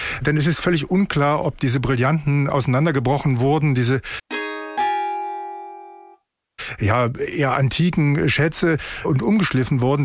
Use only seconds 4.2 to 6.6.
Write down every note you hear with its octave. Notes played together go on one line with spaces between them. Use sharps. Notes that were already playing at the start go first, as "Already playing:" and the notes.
D#4 G#4 C#5
F4 G4 G#5